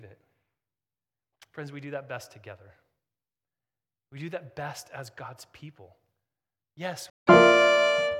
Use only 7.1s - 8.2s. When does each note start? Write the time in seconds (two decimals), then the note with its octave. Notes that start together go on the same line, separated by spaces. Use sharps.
7.29 F3 A#3 D5 E5 C6 F6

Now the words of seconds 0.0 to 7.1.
it? Friends, we do that best together. We do that best as God's people. Yes,